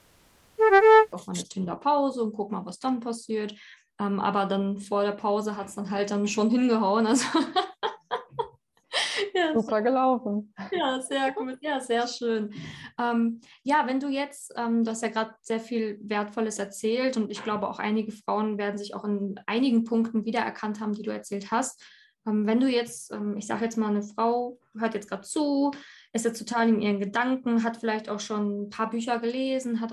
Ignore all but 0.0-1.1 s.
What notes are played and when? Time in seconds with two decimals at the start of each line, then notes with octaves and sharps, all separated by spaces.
0.59 A4
0.69 G4
0.81 A4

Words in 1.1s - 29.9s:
auch mal eine Tinder-Pause und guck mal, was dann passiert. Ähm, aber dann vor der Pause hat es dann halt dann schon hingehauen. Also ja, Super gelaufen. Ja, sehr gut. Ja, sehr schön. Ähm, ja, wenn du jetzt, ähm, du hast ja gerade sehr viel Wertvolles erzählt und ich glaube auch einige Frauen werden sich auch in einigen Punkten wiedererkannt haben, die du erzählt hast. Ähm, wenn du jetzt, ähm, ich sage jetzt mal, eine Frau hört jetzt gerade zu, ist jetzt total in ihren Gedanken, hat vielleicht auch schon ein paar Bücher gelesen, hat